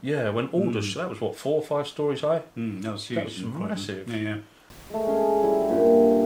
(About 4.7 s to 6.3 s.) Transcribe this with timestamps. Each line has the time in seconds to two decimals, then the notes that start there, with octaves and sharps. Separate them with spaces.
4.90 G#3 A3
5.06 G#3 C#4 G#4
5.43 F#3 G3 E4
5.69 G2 A#2 D3 G4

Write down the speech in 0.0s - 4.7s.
Yeah, when Allders, Mm. that was what four or five stories high. Mm, that was huge. That was massive. Yeah. Yeah.